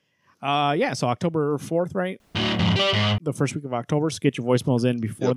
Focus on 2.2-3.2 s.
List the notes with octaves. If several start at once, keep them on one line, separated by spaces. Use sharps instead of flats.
A2 F#3
F2 G#2
G4 D5
G#2